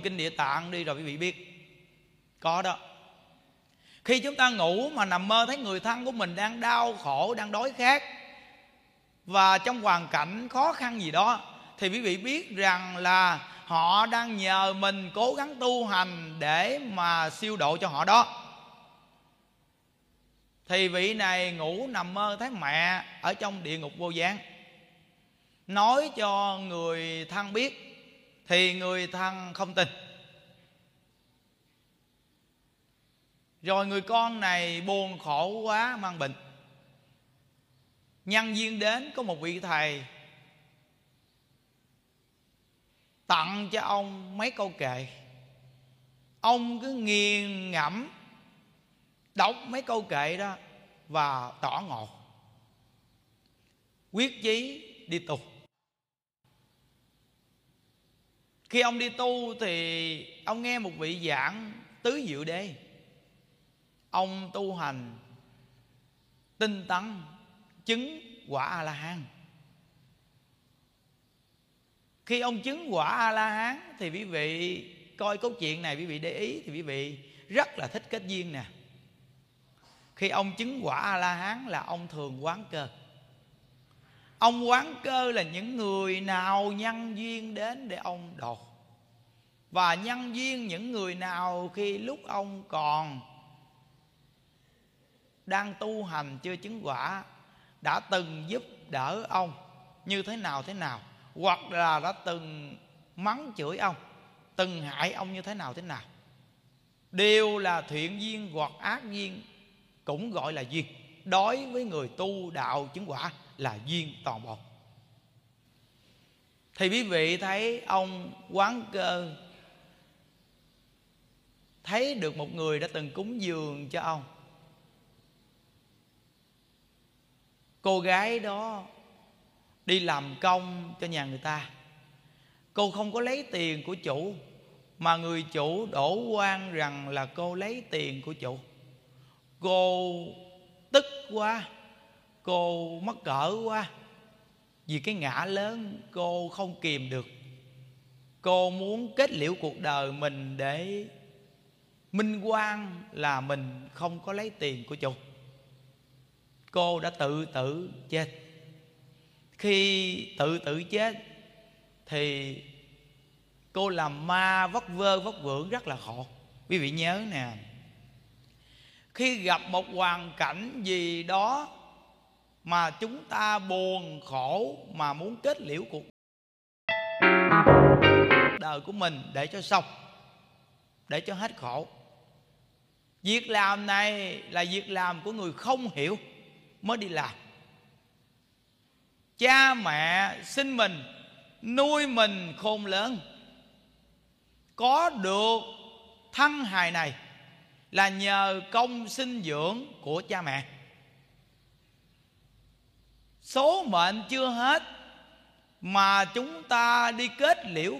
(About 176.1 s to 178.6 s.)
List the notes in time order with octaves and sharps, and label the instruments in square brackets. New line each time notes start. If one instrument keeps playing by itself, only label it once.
[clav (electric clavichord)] E5 A5
F#3 C#4 E4 F4 G4
E3 G#3
G1 C#2 F#2 C#3 A#3
G1 D#4 G4 A#4 A#5
C4 C#4 F#4 G#4 A4 C5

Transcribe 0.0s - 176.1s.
kinh địa tạng đi rồi quý vị biết. Có đó. Khi chúng ta ngủ mà nằm mơ thấy người thân của mình đang đau khổ, đang đói khát, và trong hoàn cảnh khó khăn gì đó, thì quý vị biết rằng là họ đang nhờ mình cố gắng tu hành để mà siêu độ cho họ đó thì vị này ngủ nằm mơ thấy mẹ ở trong địa ngục vô gián. Nói cho người thân biết, thì người thân không tin. Rồi người con này buồn khổ quá mang bệnh. Nhân duyên đến có một vị thầy tặng cho ông mấy câu kệ. Ông cứ nghiền ngẫm đọc mấy câu kệ đó và tỏ ngộ. Quyết chí đi tu. Khi ông đi tu thì ông nghe một vị giảng tứ diệu đế. Ông tu hành tinh tấn, chứng quả a la hán khi ông chứng quả a la hán thì quý vị coi câu chuyện này, quý vị để ý thì quý vị rất là thích kết duyên nè khi ông chứng quả a la hán là ông thường quán cơ. Ông quán cơ là những người nào nhân duyên đến để ông độ. Và nhân duyên những người nào khi lúc ông còn đang tu hành chưa chứng quả đã từng giúp đỡ ông như thế nào thế nào, hoặc là đã từng mắng chửi ông, từng hại ông như thế nào thế nào. Đều là thiện duyên hoặc ác duyên cũng gọi là duyên. Đối với người tu đạo chứng quả là duyên toàn bộ. Thì quý vị thấy ông quán cơ thấy được một người đã từng cúng dường cho ông. Cô gái đó đi làm công cho nhà người ta. Cô không có lấy tiền của chủ, mà người chủ đổ quan rằng là cô lấy tiền của chủ cô tức quá cô mất cỡ quá. Vì cái ngã lớn cô không kìm được. Cô muốn kết liễu cuộc đời mình để minh quan là mình không có lấy tiền của chồng, cô đã tự tử chết. Khi tự tử chết thì cô làm ma vất vơ vất vưởng rất là khổ. Quý vị nhớ nè khi gặp một hoàn cảnh gì đó mà chúng ta buồn khổ mà muốn kết liễu cuộc